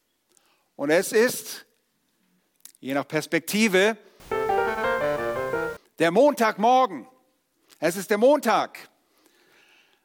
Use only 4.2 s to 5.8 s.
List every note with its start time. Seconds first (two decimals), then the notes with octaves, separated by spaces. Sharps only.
4.31 C3 A4
4.49 G3 G4
4.58 A#4
4.66 A3 A4
4.76 A3
4.83 A#3 C5
5.01 D3 D5
5.18 A#2 D5
5.36 C3 C5
5.53 E3 A#4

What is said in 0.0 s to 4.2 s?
Und es ist, je nach Perspektive,